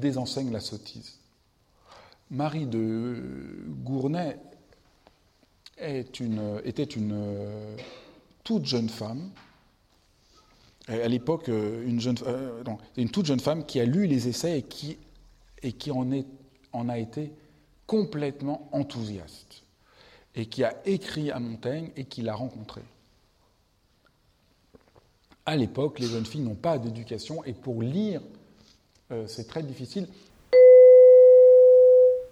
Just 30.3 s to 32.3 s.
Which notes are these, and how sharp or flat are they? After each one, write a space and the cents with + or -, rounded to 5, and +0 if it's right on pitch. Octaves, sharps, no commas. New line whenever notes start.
B4 +40